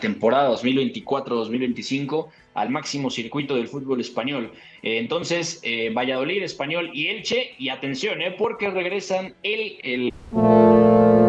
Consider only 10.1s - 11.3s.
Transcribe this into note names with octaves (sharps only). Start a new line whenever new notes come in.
A#2 F3 A3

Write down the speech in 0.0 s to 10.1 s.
temporada 2024-2025 al máximo circuito del fútbol español. Eh, entonces, Valladolid, Español y Elche, y atención, eh, porque regresan el, el